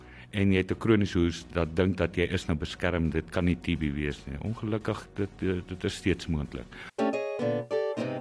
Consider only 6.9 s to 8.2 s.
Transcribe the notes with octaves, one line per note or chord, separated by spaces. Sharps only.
A3 C#4 D4 G4 A4
G#4 C#5 D#5
A#2 D3 B3
G4 A4 D5
G#2 C3 A3 B3 C4 D#4